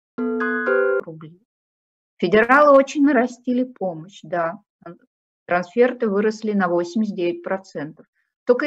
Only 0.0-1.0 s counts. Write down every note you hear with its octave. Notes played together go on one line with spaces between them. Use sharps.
B3 A4
C6 D#6 F#6 G#6
G4 B4 C5 C6 F6